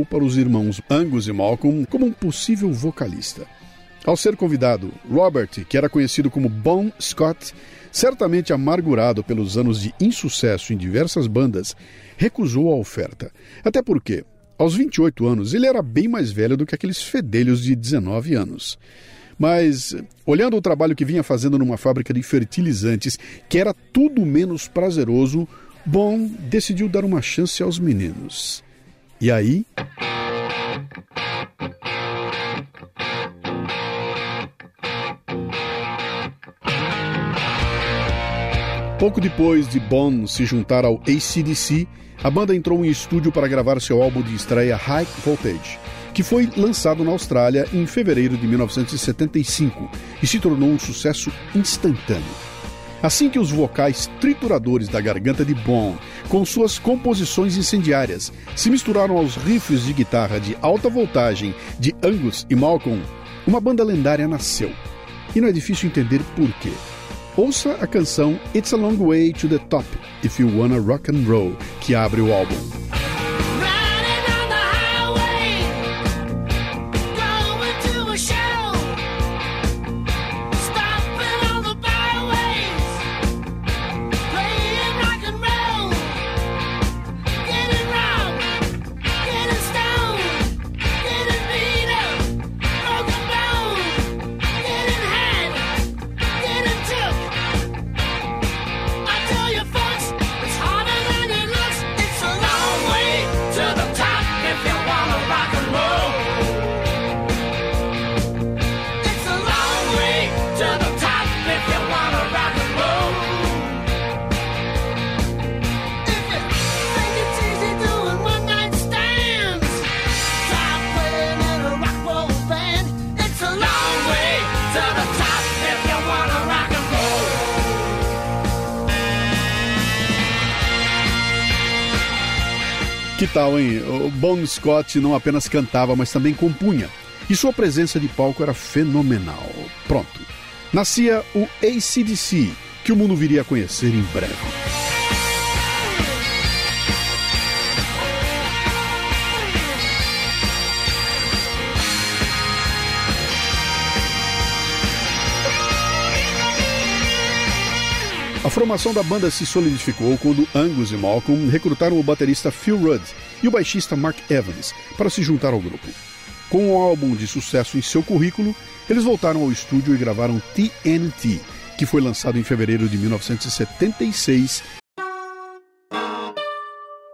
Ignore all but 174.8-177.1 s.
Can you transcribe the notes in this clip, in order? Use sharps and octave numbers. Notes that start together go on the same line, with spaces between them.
F#4
G#2 G#3 A#3
D5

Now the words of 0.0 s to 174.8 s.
para os irmãos Angus e Malcolm como um possível vocalista. Ao ser convidado, Robert, que era conhecido como Bon Scott, certamente amargurado pelos anos de insucesso em diversas bandas, recusou a oferta. Até porque, aos 28 anos, ele era bem mais velho do que aqueles fedelhos de 19 anos. Mas, olhando o trabalho que vinha fazendo numa fábrica de fertilizantes, que era tudo menos prazeroso, Bon decidiu dar uma chance aos meninos. E aí. Pouco depois de Bon se juntar ao ACDC, a banda entrou em estúdio para gravar seu álbum de estreia High Voltage, que foi lançado na Austrália em fevereiro de 1975 e se tornou um sucesso instantâneo. Assim que os vocais trituradores da garganta de Bon, com suas composições incendiárias, se misturaram aos riffs de guitarra de alta voltagem de Angus e Malcolm, uma banda lendária nasceu. E não é difícil entender por quê. Ouça a canção It's a Long Way to the Top If You Wanna Rock and Roll, que abre o álbum. Tal, hein? O Bon Scott não apenas cantava, mas também compunha. E sua presença de palco era fenomenal. Pronto. Nascia o ACDC, que o mundo viria a conhecer em breve. A formação da banda se solidificou quando Angus e Malcolm recrutaram o baterista Phil Rudd e o baixista Mark Evans para se juntar ao grupo. Com um álbum de sucesso em seu currículo, eles voltaram ao estúdio e gravaram TNT, que foi lançado em fevereiro de 1976